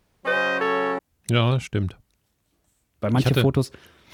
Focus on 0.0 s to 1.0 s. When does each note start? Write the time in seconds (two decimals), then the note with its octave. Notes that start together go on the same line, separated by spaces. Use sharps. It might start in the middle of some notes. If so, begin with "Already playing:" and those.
0.25 C#3 F#3 C#4 C5 D#5
0.59 A4 C#5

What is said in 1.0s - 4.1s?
Ja, stimmt. Weil manche hatte- Fotos,